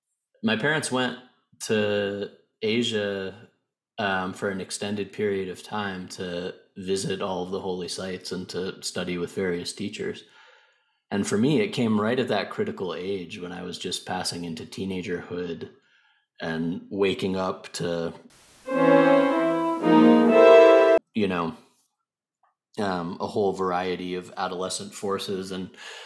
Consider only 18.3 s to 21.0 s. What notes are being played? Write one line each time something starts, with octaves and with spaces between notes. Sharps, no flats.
E3 C4 C#4 C5
E4
F3 G#3 A#3 D#4
E4 G4 A4 A#4 C5 E5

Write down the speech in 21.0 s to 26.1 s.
you know, um, a whole variety of adolescent forces and,